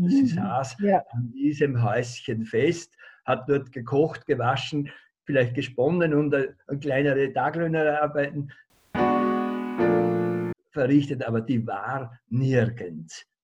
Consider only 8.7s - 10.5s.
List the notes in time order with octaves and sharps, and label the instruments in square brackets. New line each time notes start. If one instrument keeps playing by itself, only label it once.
[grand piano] G#3 B3 D4 F#4
A#2 F3 A3 D4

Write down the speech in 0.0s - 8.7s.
Mhm. Sie saß ja. an diesem Häuschen fest, hat dort gekocht, gewaschen, vielleicht gesponnen und eine, eine kleinere Taglöhnerarbeiten